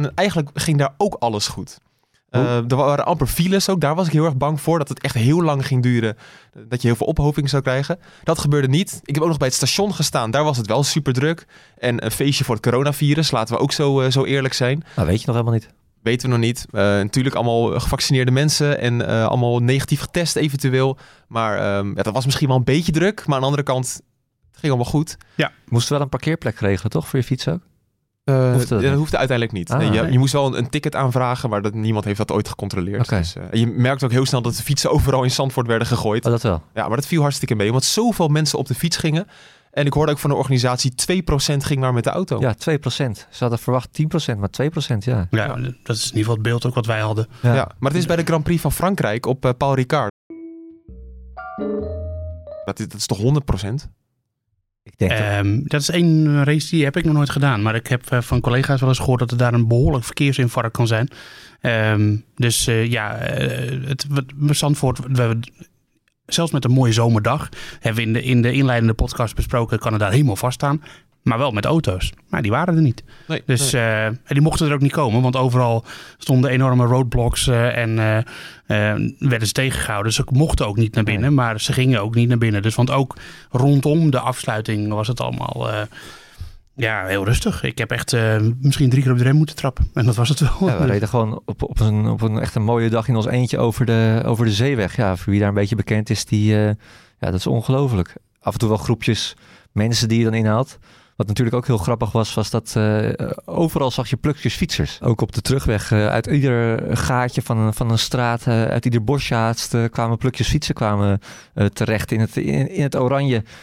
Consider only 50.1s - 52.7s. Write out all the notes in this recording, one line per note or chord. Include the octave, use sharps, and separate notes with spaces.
E4
B1
E5 F#5 D6 F6
G#3 C#4 D4 G#4 A4 D5
E2 D#5
D5 D#5